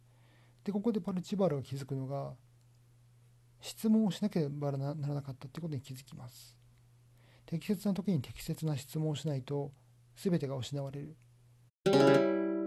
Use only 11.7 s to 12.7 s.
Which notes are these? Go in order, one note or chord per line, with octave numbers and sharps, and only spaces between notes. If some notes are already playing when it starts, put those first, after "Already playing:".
G3
C#3
E4
G3
E4